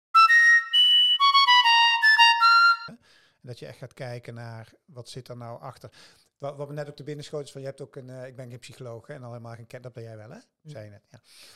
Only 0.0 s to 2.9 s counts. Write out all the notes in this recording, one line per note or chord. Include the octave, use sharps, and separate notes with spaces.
E6
A#6
F#7
C#6
C#6
B5
A#5
A6
A#5
F6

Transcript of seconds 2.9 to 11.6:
En dat je echt gaat kijken naar wat zit er nou achter. Wat, wat me net ook te binnen schoot is van, je hebt ook een, uh, ik ben geen psycholoog hè, en al helemaal geen dat ben jij wel hè, zei je net, ja.